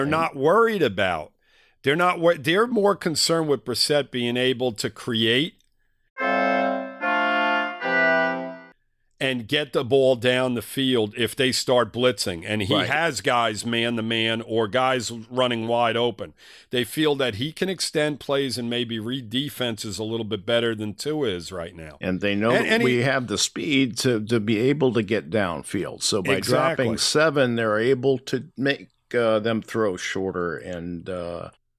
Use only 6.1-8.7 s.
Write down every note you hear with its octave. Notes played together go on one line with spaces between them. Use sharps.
A2 G3 C4 F4 A4 C5
F3 A3 D4 F4
C3 F3 C4 E4 G4 B4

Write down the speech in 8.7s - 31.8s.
and get the ball down the field if they start blitzing. And he right. has guys man to man or guys running wide open. They feel that he can extend plays and maybe read defenses a little bit better than Tua is right now. And they know and, and we he, have the speed to, to be able to get downfield. So by exactly. dropping seven, they're able to make uh, them throw shorter and uh,